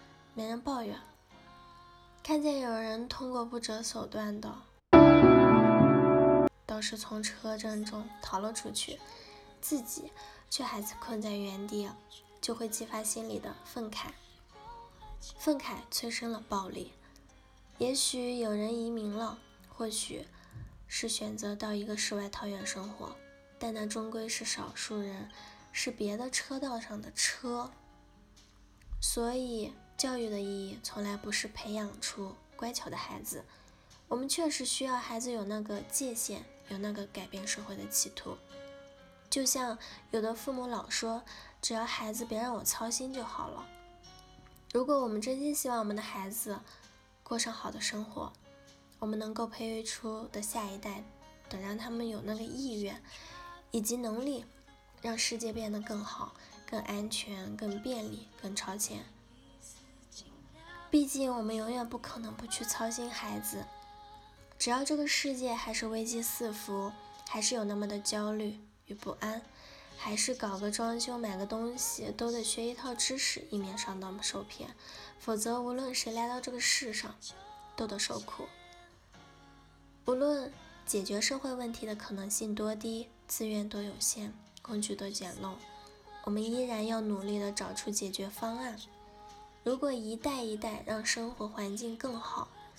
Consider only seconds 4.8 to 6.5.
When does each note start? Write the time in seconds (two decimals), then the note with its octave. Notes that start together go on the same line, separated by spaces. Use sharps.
4.93 C#2 D4 E4
5.22 B2
5.51 A3
5.80 C#3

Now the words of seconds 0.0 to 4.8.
没人抱怨。看见有人通过不择手段的，